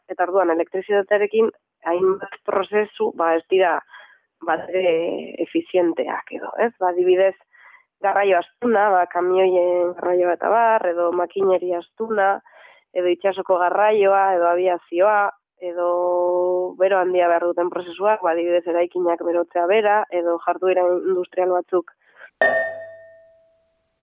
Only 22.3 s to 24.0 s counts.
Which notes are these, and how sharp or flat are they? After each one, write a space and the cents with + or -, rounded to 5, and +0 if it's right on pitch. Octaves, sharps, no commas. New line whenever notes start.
E5 -10